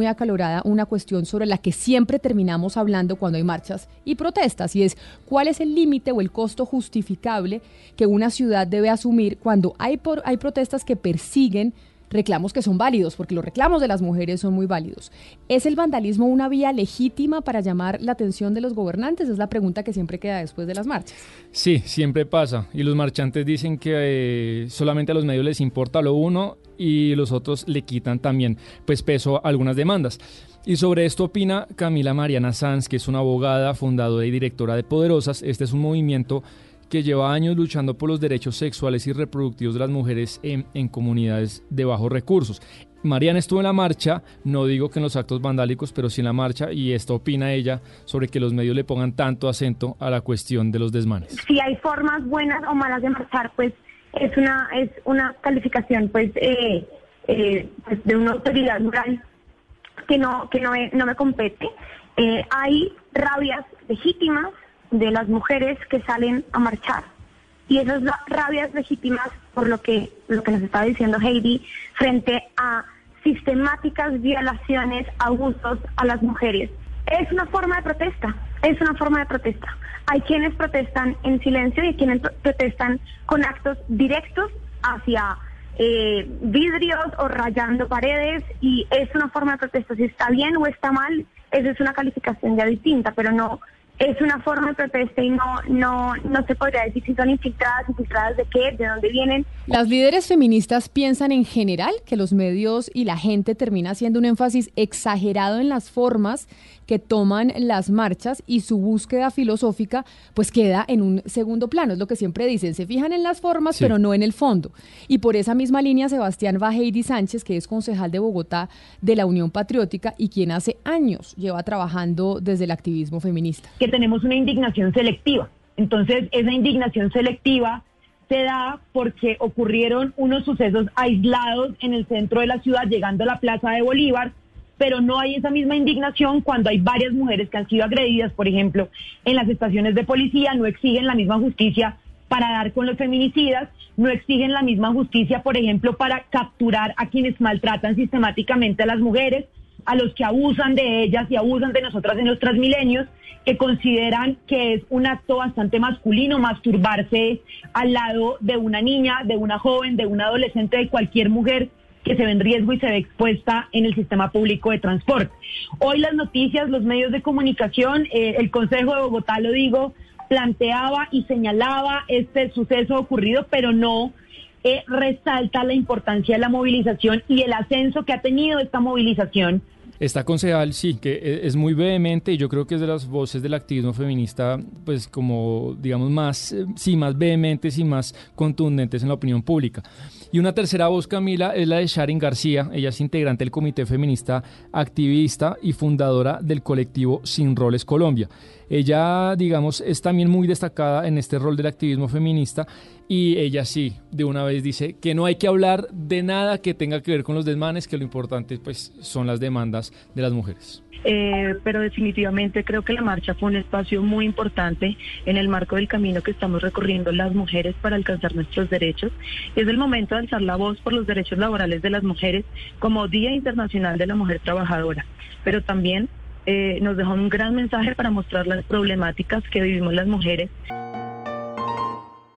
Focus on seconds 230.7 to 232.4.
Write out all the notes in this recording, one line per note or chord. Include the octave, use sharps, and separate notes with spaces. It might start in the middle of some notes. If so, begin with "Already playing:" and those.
Already playing: A#2 F#5
A#2 F#5
A#2 D5
A#2 C6
A#5
C6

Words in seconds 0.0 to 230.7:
acalorada una cuestión sobre la que siempre terminamos hablando cuando hay marchas y protestas, y es cuál es el límite o el costo justificable que una ciudad debe asumir cuando hay, por, hay protestas que persiguen reclamos que son válidos, porque los reclamos de las mujeres son muy válidos. ¿Es el vandalismo una vía legítima para llamar la atención de los gobernantes? Es la pregunta que siempre queda después de las marchas. Sí, siempre pasa. Y los marchantes dicen que eh, solamente a los medios les importa lo uno y los otros le quitan también pues peso a algunas demandas. Y sobre esto opina Camila Mariana Sanz, que es una abogada, fundadora y directora de Poderosas. Este es un movimiento que lleva años luchando por los derechos sexuales y reproductivos de las mujeres en, comunidades de bajos recursos. Mariana estuvo en la marcha, no digo que en los actos vandálicos, pero sí en la marcha, y esto opina ella sobre que los medios le pongan tanto acento a la cuestión de los desmanes. Si hay formas buenas o malas de marchar, pues es una es una calificación pues, eh, eh, pues de una autoridad moral que no que no, no me compete. Eh, hay rabias legítimas de las mujeres que salen a marchar. Y esas rabias legítimas por lo que, lo que nos estaba diciendo Heidi frente a sistemáticas violaciones, abusos a las mujeres. Es una forma de protesta, es una forma de protesta. Hay quienes protestan en silencio y quienes protestan con actos directos hacia eh, vidrios o rayando paredes y es una forma de protesta. Si está bien o está mal, esa es una calificación ya distinta, pero no es una forma de protesta y no, no, no se podría decir si son infiltradas, infiltradas de qué, de dónde vienen. Las líderes feministas piensan en general que los medios y la gente termina haciendo un énfasis exagerado en las formas que toman las marchas y su búsqueda filosófica pues queda en un segundo plano, es lo que siempre dicen, se fijan en las formas pero no en el fondo. Y por esa misma línea Sebastián Bajeiri Sánchez, que es concejal de Bogotá de la Unión Patriótica y quien hace años lleva trabajando desde el activismo feminista. Que tenemos una indignación selectiva. Entonces, esa indignación selectiva se da porque ocurrieron unos sucesos aislados en el centro de la ciudad, llegando a la Plaza de Bolívar, pero no hay esa misma indignación cuando hay varias mujeres que han sido agredidas, por ejemplo, en las estaciones de policía, no exigen la misma justicia para dar con los feminicidas, no exigen la misma justicia, por ejemplo, para capturar a quienes maltratan sistemáticamente a las mujeres, a los que abusan de ellas y abusan de nosotras en los transmilenios, que consideran que es un acto bastante masculino masturbarse al lado de una niña, de una joven, de una adolescente, de cualquier mujer que se ve en riesgo y se ve expuesta en el sistema público de transporte. Hoy las noticias, los medios de comunicación, eh, el Consejo de Bogotá, lo digo, planteaba y señalaba este suceso ocurrido, pero no eh, resalta la importancia de la movilización y el ascenso que ha tenido esta movilización esta concejal sí, que e, es muy vehemente y yo creo que es de las voces del activismo feminista, pues como digamos más, eh, sí, más vehementes y más contundentes en la opinión pública. Y una tercera voz, Camila, es la de Sharon García. Ella es integrante del Comité Feminista Activista y fundadora del colectivo Sin Roles Colombia. Ella, digamos, es también muy destacada en este rol del activismo feminista y ella sí, de una vez dice que no hay que hablar de nada que tenga que ver con los desmanes, que lo importante pues son las demandas de las mujeres. Eh, pero definitivamente creo que la marcha fue un espacio muy importante en el marco del camino que estamos recorriendo las mujeres para alcanzar nuestros derechos. Es el momento de alzar la voz por los derechos laborales de las mujeres como Día Internacional de la Mujer Trabajadora, pero también eh, nos dejó un gran mensaje para mostrar las problemáticas que vivimos las mujeres